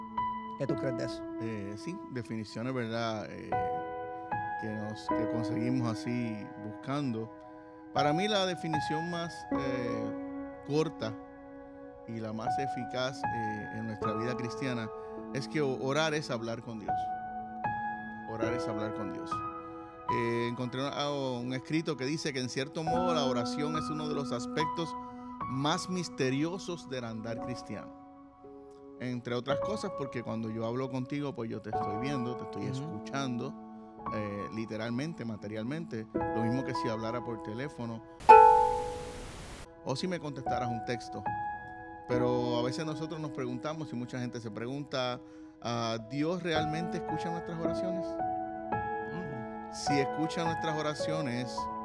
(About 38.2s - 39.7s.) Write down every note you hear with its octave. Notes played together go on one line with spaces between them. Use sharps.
A4 B4 G#5 A5